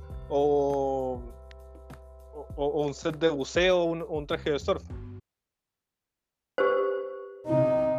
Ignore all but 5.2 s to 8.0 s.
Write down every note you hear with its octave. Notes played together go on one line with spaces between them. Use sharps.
G4 B4 C5
C3 D#4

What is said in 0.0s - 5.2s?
o, o, o un set de buceo o un, un traje de surf.